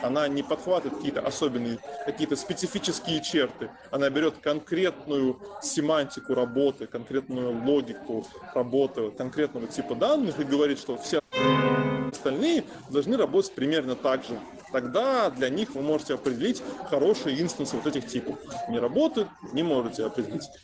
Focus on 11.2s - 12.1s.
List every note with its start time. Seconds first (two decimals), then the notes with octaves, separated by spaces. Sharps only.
11.33 D2 C3 G#3 B3 C5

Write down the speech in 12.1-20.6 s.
остальные должны работать примерно так же тогда для них вы можете определить хорошие инстансы вот этих типов. Не работают, не можете определить.